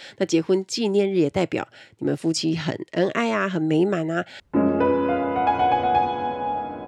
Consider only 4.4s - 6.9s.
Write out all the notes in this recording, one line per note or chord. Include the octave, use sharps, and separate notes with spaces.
F#2 F3 G#3 C#4
B4
F5
F#5
G#5
F#5
G#5
F#5
G#5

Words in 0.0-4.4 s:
那结婚纪念日也代表你们夫妻很恩爱啊，很美满啊。